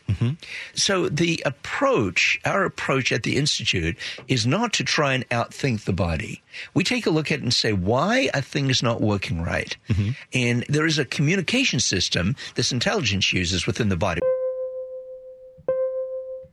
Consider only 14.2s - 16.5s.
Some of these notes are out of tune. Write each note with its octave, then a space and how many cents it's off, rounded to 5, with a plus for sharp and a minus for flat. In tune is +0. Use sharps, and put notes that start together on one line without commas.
C5 -25
C5 -10